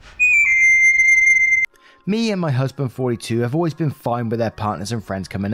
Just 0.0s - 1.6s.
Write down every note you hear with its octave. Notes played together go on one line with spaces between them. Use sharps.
D#7
D7
C7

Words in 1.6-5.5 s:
Me and my husband 42 have always been fine with their partners and friends coming